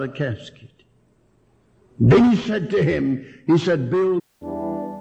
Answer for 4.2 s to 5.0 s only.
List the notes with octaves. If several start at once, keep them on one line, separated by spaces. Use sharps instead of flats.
E2 E3 G3 D4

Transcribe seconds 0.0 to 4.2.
a casket. Then he said to him, he said, Bill,